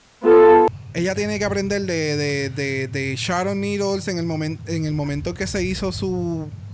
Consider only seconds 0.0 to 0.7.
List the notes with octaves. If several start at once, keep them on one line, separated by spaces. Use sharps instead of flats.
B3 F4 A4